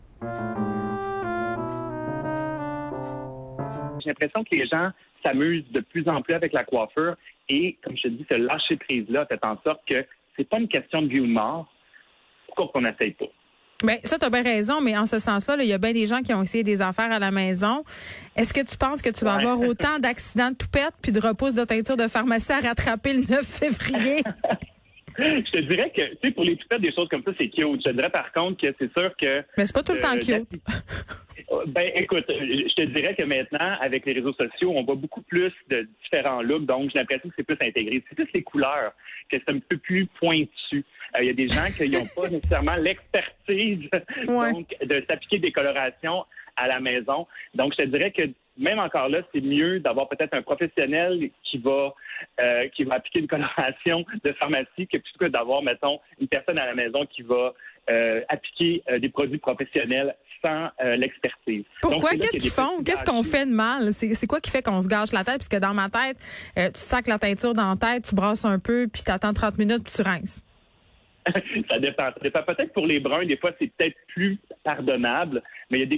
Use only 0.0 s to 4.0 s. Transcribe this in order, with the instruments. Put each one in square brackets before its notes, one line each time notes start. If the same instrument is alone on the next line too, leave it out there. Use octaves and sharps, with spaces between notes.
[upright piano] A#2 [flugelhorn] F4
[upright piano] A2
[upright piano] G#2 [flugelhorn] G4
[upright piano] A2 [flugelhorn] F4
[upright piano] A#2
[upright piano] B2 [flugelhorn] E4
[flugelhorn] D#4
[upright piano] C#3
[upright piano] C#3 [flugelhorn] D#4
[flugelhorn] D4
[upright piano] C3 [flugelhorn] D4
[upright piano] C#3 [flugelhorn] A3
[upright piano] D3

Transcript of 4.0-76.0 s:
J'ai l'impression que les gens s'amuse de plus en plus avec la coiffure. Et, comme je te dis, ce lâcher prise-là fait en sorte que c'est pas une question de vie ou de mort. Pourquoi qu'on n'essaye pas? Ben, ça, tu as bien raison, mais en ce sens-là, il y a bien des gens qui ont essayé des affaires à la maison. Est-ce que tu penses que tu vas avoir autant d'accidents de toupette puis de repousse de teinture de pharmacie à rattraper le 9 février? je te dirais que, tu sais, pour les toupettes, des choses comme ça, c'est cute. Je te dirais par contre que c'est sûr que. Mais c'est pas tout le temps cute. ben, écoute, je te dirais que maintenant, avec les réseaux sociaux, on voit beaucoup plus de différents looks. Donc, j'ai l'impression que c'est plus intégré. C'est plus les couleurs que c'est un peu plus pointu. Euh, il y a des gens qui n'ont pas nécessairement l'expertise donc de s'appliquer des colorations à la maison. Donc, je te dirais que même encore là, c'est mieux d'avoir peut-être un professionnel qui va euh, qui va appliquer une coloration de pharmacie que plutôt que d'avoir, mettons, une personne à la maison qui va euh, appliquer euh, des produits professionnels sans l'expertise. Pourquoi? Qu'est-ce qu'ils font? Qu'est-ce qu'on fait de mal? C'est quoi qui fait qu'on se gâche la tête? Puisque dans ma tête, tu sacs la teinture dans la tête, tu brasses un peu, puis tu attends 30 minutes, puis tu rinces. ça dépend. Ça dépend. Peut-être pour les bruns, des fois, c'est peut-être plus pardonnable, mais il y a des